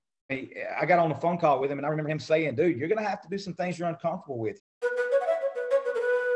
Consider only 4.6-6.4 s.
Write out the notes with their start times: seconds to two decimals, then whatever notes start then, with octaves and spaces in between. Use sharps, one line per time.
4.82 B4
4.97 B4
5.12 C#5
5.21 F#5
5.27 E5
5.41 C#5
5.55 B4
5.71 C#5
5.85 B4
5.95 A#4
6.01 B4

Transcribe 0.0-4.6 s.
I got on a phone call with him, and I remember him saying, "Dude, you're going to have to do some things you're uncomfortable with.